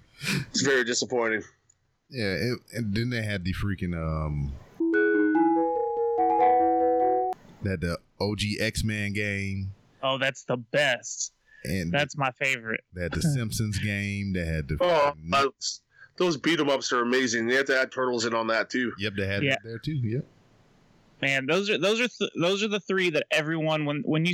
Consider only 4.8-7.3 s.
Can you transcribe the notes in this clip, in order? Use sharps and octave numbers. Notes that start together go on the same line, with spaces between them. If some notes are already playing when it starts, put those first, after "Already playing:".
Already playing: E4
G#4 F#6
D#4
E4 G#5
B4
A#4
A#4
E4 F#5
G#5
B4 F#5
E4
B4
F#4 F#5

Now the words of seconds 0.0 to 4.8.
it's very disappointing. Yeah, it, and then they had the freaking um,